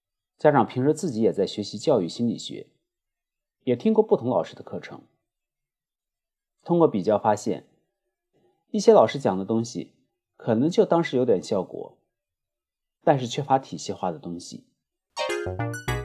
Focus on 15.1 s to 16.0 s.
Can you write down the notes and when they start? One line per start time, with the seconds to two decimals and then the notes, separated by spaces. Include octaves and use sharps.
15.17 C5 D5 D#5 G5 A#5 C#6
15.29 F4 G#4 F6 G6
15.46 F#2
15.59 A#2 D4
15.74 F#6
15.88 A#1 B2 F#4 G#4 D6 B6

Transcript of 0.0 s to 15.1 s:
家长平时自己也在学习教育心理学，也听过不同老师的课程。通过比较发现，一些老师讲的东西可能就当时有点效果，但是缺乏体系化的东西，